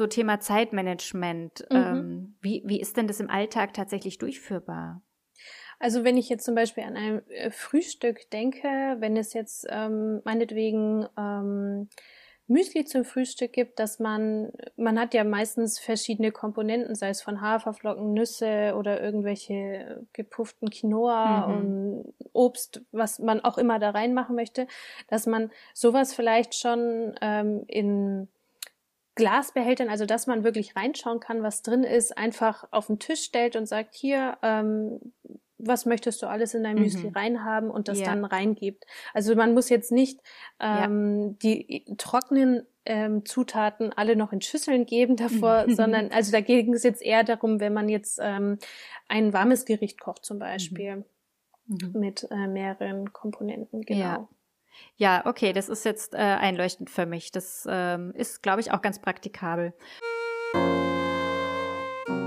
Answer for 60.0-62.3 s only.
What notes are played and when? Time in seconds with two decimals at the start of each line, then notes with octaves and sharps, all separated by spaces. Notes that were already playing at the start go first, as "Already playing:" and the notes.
Already playing: A#4
60.54 F#2 F3 A#3 C#4 C5
62.05 C3 F#3 A#4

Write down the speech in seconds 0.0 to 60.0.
so Thema Zeitmanagement. Mhm. Ähm, wie, wie ist denn das im Alltag tatsächlich durchführbar? Also wenn ich jetzt zum Beispiel an ein äh, Frühstück denke, wenn es jetzt ähm, meinetwegen ähm, Müsli zum Frühstück gibt, dass man, man hat ja meistens verschiedene Komponenten, sei es von Haferflocken, Nüsse oder irgendwelche gepufften Quinoa mhm. und Obst, was man auch immer da reinmachen möchte, dass man sowas vielleicht schon ähm, in Glasbehältern, also dass man wirklich reinschauen kann, was drin ist, einfach auf den Tisch stellt und sagt, hier, ähm, was möchtest du alles in dein Müsli mhm. reinhaben und das ja. dann reingibt. Also man muss jetzt nicht ähm, ja. die trockenen ähm, Zutaten alle noch in Schüsseln geben davor, sondern also dagegen ist jetzt eher darum, wenn man jetzt ähm, ein warmes Gericht kocht zum Beispiel mhm. mhm. mit äh, mehreren Komponenten. Genau. Ja. Ja, okay, das ist jetzt äh, einleuchtend für mich. Das ähm, ist, glaube ich, auch ganz praktikabel.